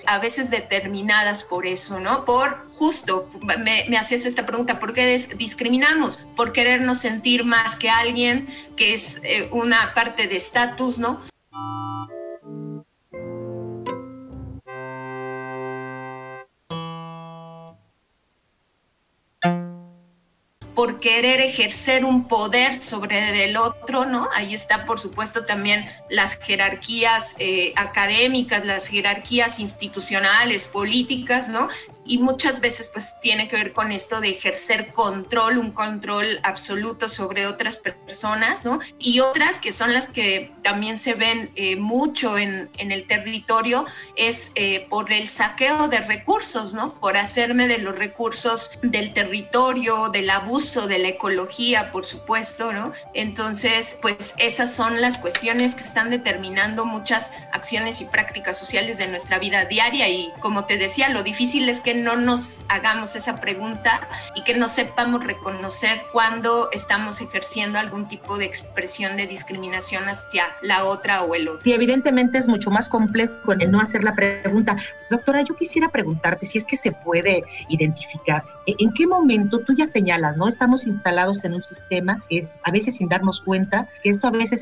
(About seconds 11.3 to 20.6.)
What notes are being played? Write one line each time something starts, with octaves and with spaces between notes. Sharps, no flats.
A2 D4 G5 B5 D6 E6
F4 G#4 D5 E5
D#3 A3 D4 G#4
F2 A#2 F3 A3 F4 C5
C4 B4 C5
C#2 G2 B2
C3 G4 C5
E3
F3 F5 A6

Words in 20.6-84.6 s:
Por querer ejercer un poder sobre el otro, ¿no? Ahí está, por supuesto, también las jerarquías eh, académicas, las jerarquías institucionales, políticas, ¿no? y muchas veces pues tiene que ver con esto de ejercer control, un control absoluto sobre otras personas, ¿no? Y otras que son las que también se ven eh, mucho en, en, el territorio es eh, por el saqueo de recursos, ¿no? Por hacerme de los recursos del territorio, del abuso de la ecología, por supuesto, ¿no? Entonces, pues esas son las cuestiones que están determinando muchas acciones y prácticas sociales de nuestra vida diaria y como te decía, lo difícil es que no nos hagamos esa pregunta y que no sepamos reconocer cuando estamos ejerciendo algún tipo de expresión de discriminación hacia la otra o el otro. Sí, evidentemente es mucho más complejo el no hacer la pregunta. Doctora, yo quisiera preguntarte si es que se puede identificar en qué momento tú ya señalas, ¿no? Estamos instalados en un sistema que a veces sin darnos cuenta, que esto a veces